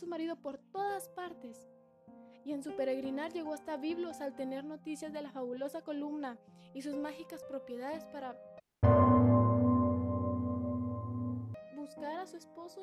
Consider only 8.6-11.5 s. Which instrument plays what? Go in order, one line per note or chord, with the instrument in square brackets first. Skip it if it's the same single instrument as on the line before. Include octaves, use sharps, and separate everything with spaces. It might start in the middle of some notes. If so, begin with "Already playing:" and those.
[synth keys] F#2 A2 B3 D5 C6